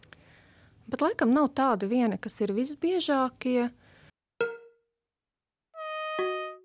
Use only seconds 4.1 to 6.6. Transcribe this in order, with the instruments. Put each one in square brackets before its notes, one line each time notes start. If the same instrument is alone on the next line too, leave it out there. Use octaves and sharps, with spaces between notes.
[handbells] A#4
[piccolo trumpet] D#5
[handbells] F#4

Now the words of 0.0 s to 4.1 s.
Bet laikam nav tādi vieni, kas ir visbiežākie,